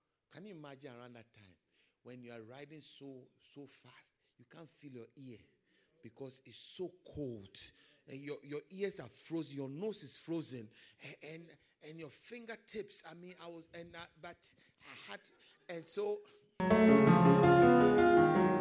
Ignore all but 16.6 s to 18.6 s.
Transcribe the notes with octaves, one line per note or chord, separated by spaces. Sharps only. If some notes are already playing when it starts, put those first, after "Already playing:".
Already playing: F#3
A3
C#3
F3
C#3
F4
B3
G#3
F4
D#3
F#3